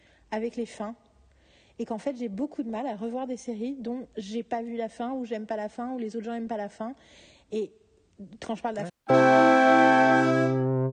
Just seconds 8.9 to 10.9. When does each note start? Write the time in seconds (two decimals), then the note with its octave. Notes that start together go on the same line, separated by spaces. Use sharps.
9.10 C3 A3 E4 C5 G5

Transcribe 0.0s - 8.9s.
avec les fins. Et qu'en fait, j'ai beaucoup de mal à revoir des séries dont j'ai pas vu la fin, ou j'aime pas la fin, ou les autres gens aiment pas la fin. Et quand je parle de la Ouais.